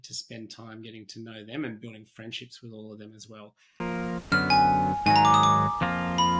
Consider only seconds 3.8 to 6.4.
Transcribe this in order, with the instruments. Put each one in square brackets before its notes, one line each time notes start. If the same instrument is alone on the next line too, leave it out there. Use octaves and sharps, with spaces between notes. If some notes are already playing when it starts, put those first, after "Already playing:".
Already playing: [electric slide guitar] F3 A#3 F4 A#4
[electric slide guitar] F#2 D3 F#3 B3 [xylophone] F6
[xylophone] G#5
[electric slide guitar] G#2 D#3 F#3 [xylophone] G#5
[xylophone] A#5
D6
D#6
D6
[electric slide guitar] F2 F3 A#3 F4
[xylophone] B5